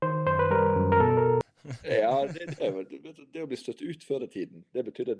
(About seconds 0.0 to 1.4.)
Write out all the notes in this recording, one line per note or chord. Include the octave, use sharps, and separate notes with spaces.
D#3 C5
F#2 C5
B4
G3 A#4
F#2
A#4
B2 A4
A#4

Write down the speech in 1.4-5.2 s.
Men, eh, ja, det, det, det, å bli støtt ut før i tiden, det betydde